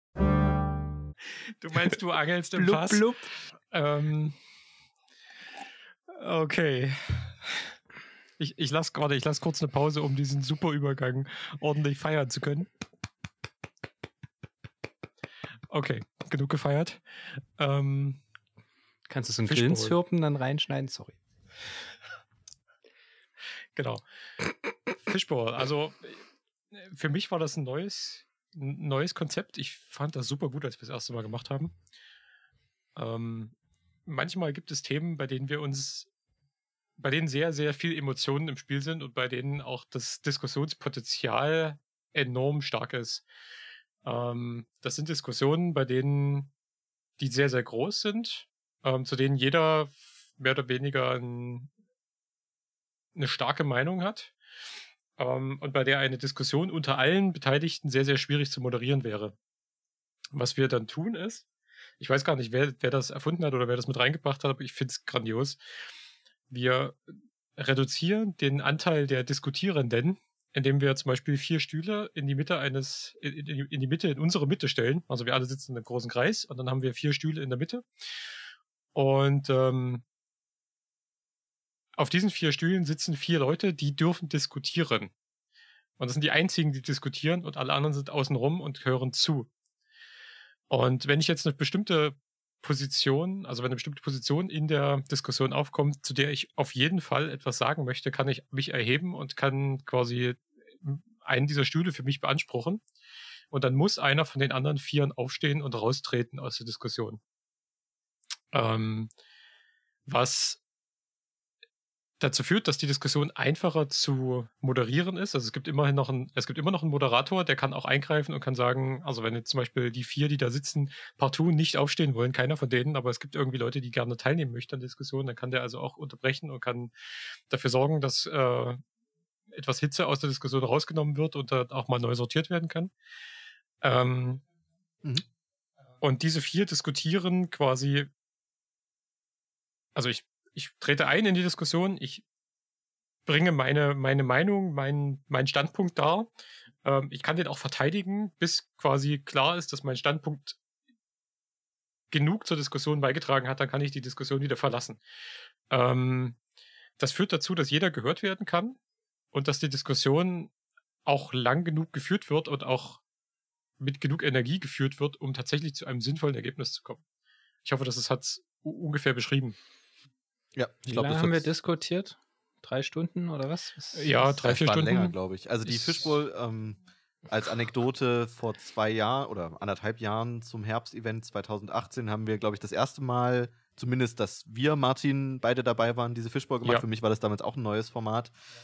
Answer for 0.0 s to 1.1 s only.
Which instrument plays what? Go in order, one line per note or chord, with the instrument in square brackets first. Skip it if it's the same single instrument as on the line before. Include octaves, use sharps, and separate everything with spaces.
[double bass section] D2 G3